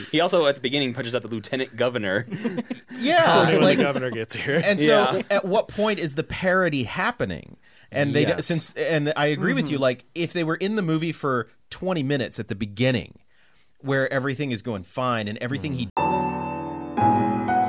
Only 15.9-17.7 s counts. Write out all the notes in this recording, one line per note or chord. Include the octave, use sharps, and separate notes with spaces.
E2 D3 F#3 A5
B1 A2 G#3 G#5
F#5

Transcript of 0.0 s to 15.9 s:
He also at the beginning punches out the lieutenant governor. yeah, when like the governor gets here. and so, Yeah. at what point is the parody happening? And they Yes. since and I agree with you. Mm-hmm. Like if they were in the movie for twenty minutes at the beginning, where everything is going fine and everything he mm.